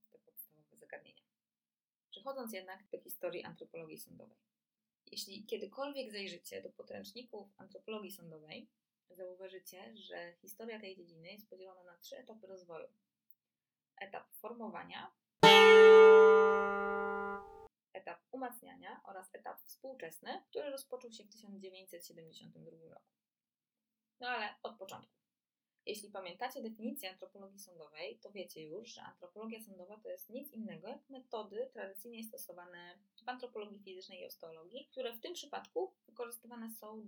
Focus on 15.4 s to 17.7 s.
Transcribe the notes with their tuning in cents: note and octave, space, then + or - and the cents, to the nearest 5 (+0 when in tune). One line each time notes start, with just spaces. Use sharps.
G3 +35 A4 +0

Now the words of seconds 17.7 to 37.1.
etap umacniania oraz etap współczesny, który rozpoczął się w 1972 roku. No ale od początku. Jeśli pamiętacie definicję antropologii sądowej, to wiecie już, że antropologia sądowa to jest nic innego jak metody tradycyjnie stosowane w antropologii fizycznej i osteologii, które w tym przypadku wykorzystywane są